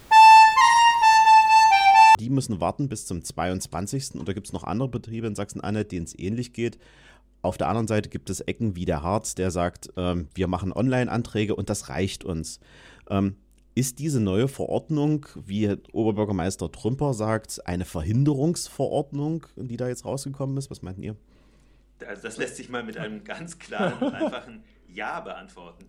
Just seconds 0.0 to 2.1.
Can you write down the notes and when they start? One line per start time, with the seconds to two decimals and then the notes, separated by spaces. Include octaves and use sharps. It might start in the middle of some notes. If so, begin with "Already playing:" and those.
0.11 A5
0.56 C6
0.61 A#5
1.02 A5
1.25 A5
1.48 A5
1.70 G5
1.93 A5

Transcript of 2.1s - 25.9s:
Die müssen warten bis zum 22. Und da gibt es noch andere Betriebe in Sachsen-Anhalt, denen es ähnlich geht. Auf der anderen Seite gibt es Ecken wie der Harz, der sagt, ähm, wir machen Online-Anträge und das reicht uns. Ähm, ist diese neue Verordnung, wie Oberbürgermeister Trümper sagt, eine Verhinderungsverordnung, die da jetzt rausgekommen ist? Was meinten ihr? Also das lässt sich mal mit einem ganz klaren und einfachen Ja beantworten.